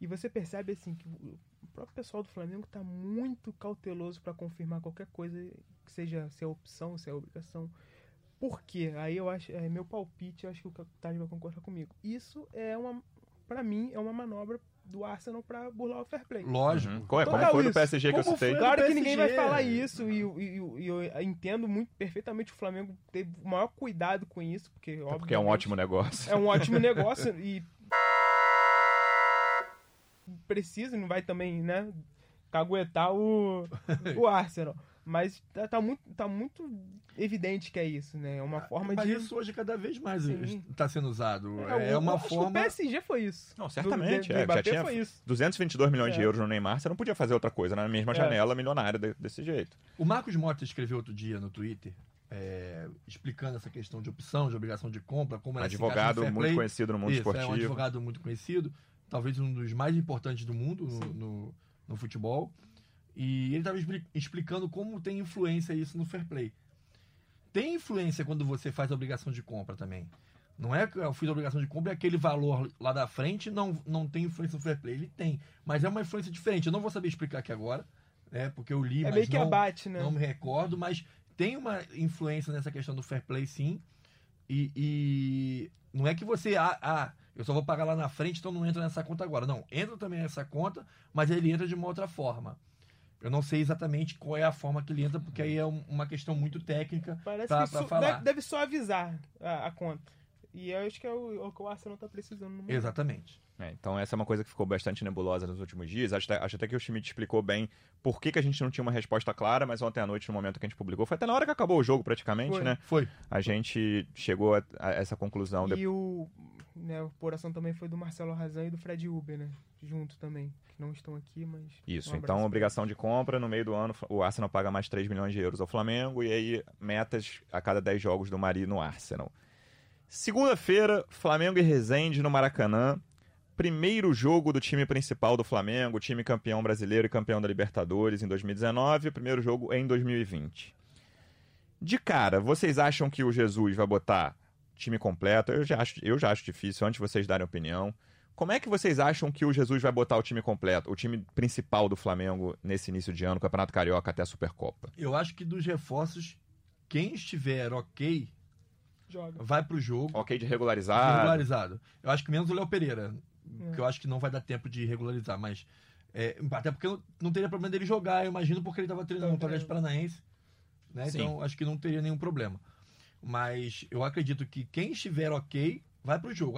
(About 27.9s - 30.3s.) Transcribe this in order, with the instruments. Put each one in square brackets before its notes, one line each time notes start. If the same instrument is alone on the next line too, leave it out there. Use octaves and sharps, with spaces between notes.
[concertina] B4 C#5 E5 F5 A#5 B5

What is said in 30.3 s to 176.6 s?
precisa, não vai também, né, caguetar o, o Arsenal. Mas tá, tá muito, tá muito evidente que é isso, né? É uma forma Mas de. isso hoje cada vez mais está sendo usado. É, É, o- uma acho que forma. O PSG foi isso. Não, Do- certamente. do é, já Mbappé tinha foi isso. 222 milhões de É. euros no Neymar, você não podia fazer outra coisa na mesma É. janela milionária de- desse jeito. O Marcos Mota escreveu outro dia no Twitter, é, explicando essa questão de opção, de obrigação de compra, como ela se encaixa no Advogado muito conhecido no mundo Isso, esportivo. É um advogado muito conhecido, talvez um dos mais importantes do mundo no, no, no futebol. E ele estava explicando como tem influência isso no fair play. Tem influência quando você faz a obrigação de compra também. Não é que eu fiz a obrigação de compra e aquele valor lá da frente não, não tem influência no fair play. Ele tem, mas é uma influência diferente. Eu não vou saber explicar aqui agora, né, porque eu li, É mas meio que não, abate, né? não me recordo, mas tem uma influência nessa questão do fair play, sim. E, e não é que você, ah, ah, eu só vou pagar lá na frente, então não entra nessa conta agora. Não, entra também nessa conta, mas ele entra de uma outra forma. Eu não sei exatamente qual é a forma que ele entra, porque aí é um- uma questão muito técnica su- falar. deve, deve só avisar a, a conta. E eu acho que é o, o que o Arsenal tá precisando no momento. Exatamente. É, então essa é uma coisa que ficou bastante nebulosa nos últimos dias. Acho, até- acho até que o Schmidt explicou bem por que, que a gente não tinha uma resposta clara, mas ontem à noite, no momento que a gente publicou, foi até na hora que acabou o jogo praticamente, Foi. né? Foi. A gente chegou a, a essa conclusão. E de- o, né, a apuração também foi do Marcelo Razan e do Fred Uber, né? Junto também. Que não estão aqui, mas. Isso, um então obrigação de compra, no meio do ano o Arsenal paga mais 3 milhões de euros ao Flamengo e aí metas a cada 10 jogos do Mari no Arsenal. Segunda-feira, Flamengo e Resende no Maracanã. Primeiro jogo do time principal do Flamengo, time campeão brasileiro e campeão da Libertadores em 2019, primeiro jogo em 2020. De cara, vocês acham que o Jesus vai botar time completo? Eu já acho, eu já acho difícil, antes de vocês darem opinião. Como é que vocês acham que o Jesus vai botar o time completo, o time principal do Flamengo nesse início de ano, Campeonato Carioca até a Supercopa? Eu acho que dos reforços, quem estiver ok, Joga. vai pro jogo. Ok de regularizado. regularizado. Eu acho que menos o Léo Pereira, que eu acho que não vai dar tempo de regularizar, mas. é, até porque não, não teria problema dele jogar, eu imagino, porque ele estava treinando no Atlético Paranaense. Né? Então acho que não teria nenhum problema. Mas eu acredito que quem estiver ok vai pro jogo.